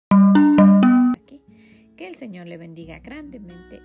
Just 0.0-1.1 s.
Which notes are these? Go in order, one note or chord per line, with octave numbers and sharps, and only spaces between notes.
G3
D4
G3
B3